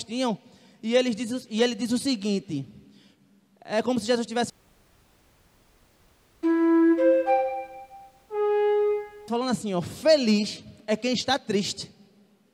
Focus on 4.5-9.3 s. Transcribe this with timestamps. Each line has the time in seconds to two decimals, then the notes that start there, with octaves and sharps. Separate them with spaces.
6.43 E4
6.98 C5
7.26 G5
8.32 G#4